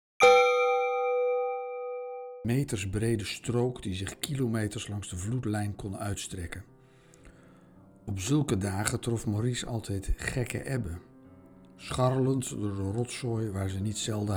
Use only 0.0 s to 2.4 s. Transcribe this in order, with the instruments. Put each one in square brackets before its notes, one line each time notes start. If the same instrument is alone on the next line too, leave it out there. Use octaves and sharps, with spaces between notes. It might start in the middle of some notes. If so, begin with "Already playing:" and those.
[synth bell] B4 G5 D#6 D7